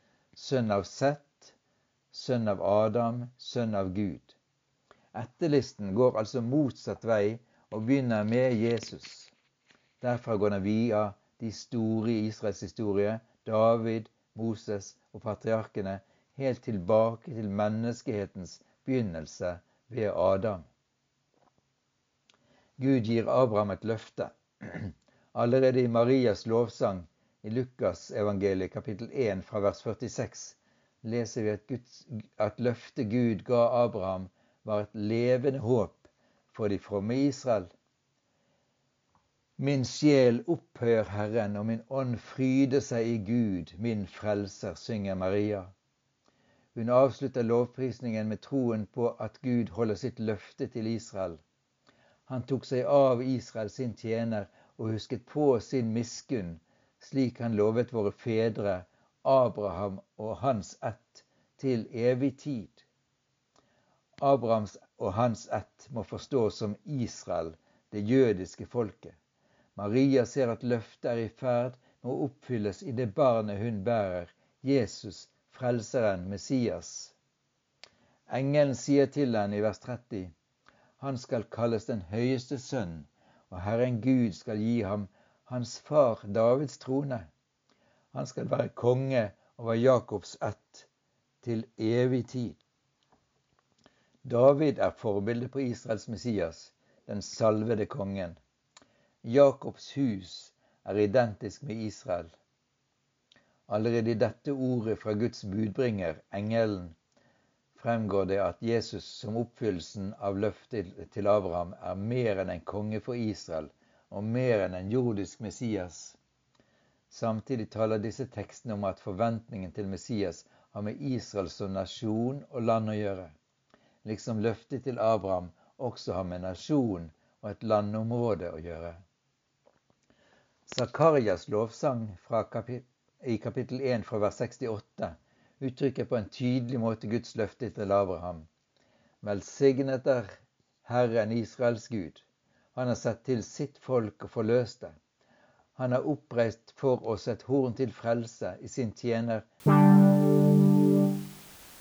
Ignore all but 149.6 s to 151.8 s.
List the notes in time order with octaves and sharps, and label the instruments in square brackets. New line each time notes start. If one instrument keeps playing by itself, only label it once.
[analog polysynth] D3 G3 D4